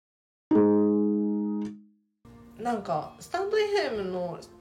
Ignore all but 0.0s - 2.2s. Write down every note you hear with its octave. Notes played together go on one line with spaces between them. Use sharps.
G#3 D#4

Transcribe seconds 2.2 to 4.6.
なんかスタンド FM の